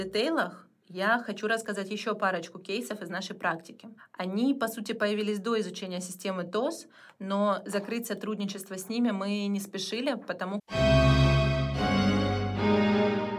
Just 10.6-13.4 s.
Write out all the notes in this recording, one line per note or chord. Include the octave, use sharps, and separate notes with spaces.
C#2 C3 E5 C#6 D#6 G6
G1 G2 G#3 C#4 C5 F#5
A#2 G3 G#3 D#4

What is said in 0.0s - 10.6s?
ритейлах, я хочу рассказать еще парочку кейсов из нашей практики. Они, по сути, появились до изучения системы ТОС, но закрыть сотрудничество с ними мы не спешили, потому